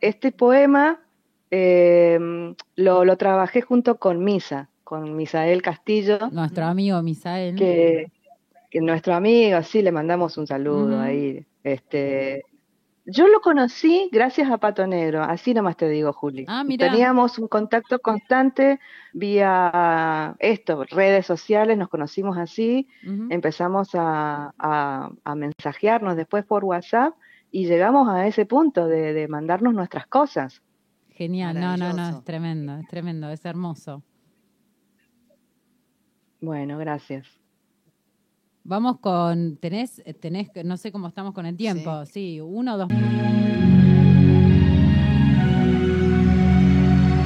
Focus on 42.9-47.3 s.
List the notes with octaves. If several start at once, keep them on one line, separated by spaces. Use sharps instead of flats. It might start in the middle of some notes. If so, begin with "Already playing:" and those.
Already playing: A#2 G#3 G#5
F#2 C#3 F#3
D#2 C#3 G#3 A#5
G#5
E2 B2 F#3 F#5
D#2 C#3 F#3